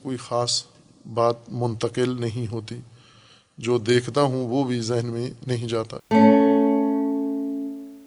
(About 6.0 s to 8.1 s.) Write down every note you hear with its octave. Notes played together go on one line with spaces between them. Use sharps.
A3 C#4